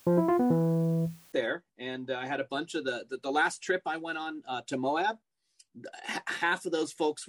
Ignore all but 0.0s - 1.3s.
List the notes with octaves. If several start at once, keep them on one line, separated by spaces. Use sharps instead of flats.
F3
E4
F4
B3
E3